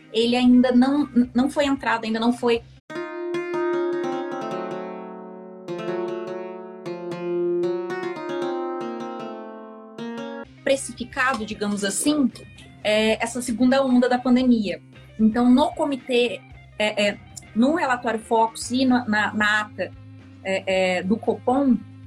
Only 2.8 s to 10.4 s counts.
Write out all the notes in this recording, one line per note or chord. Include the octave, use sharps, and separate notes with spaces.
D#4
F4
F4
D#4
C#4
D#4
C4
C#4
C4
A3
F#3
F#3
F3
A3
F#3
F#3
F#3
F3
F3
F#3
F#4
F4
D#4
C#4
C4
A#3
C4
A3
A#3
C#4